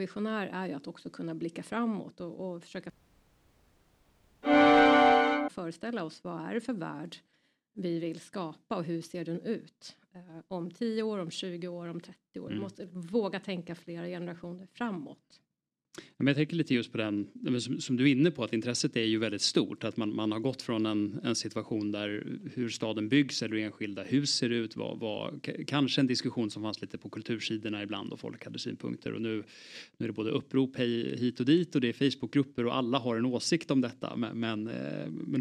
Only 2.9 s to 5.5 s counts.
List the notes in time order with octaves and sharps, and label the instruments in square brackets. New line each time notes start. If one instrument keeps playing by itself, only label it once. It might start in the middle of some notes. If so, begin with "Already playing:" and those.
[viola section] C4 D4 A#4 F#5 G5 C6